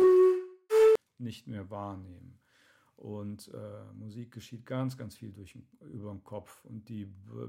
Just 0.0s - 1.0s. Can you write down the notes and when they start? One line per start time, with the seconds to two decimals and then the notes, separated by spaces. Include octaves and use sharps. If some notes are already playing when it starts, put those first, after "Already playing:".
Already playing: F#4
0.72 A4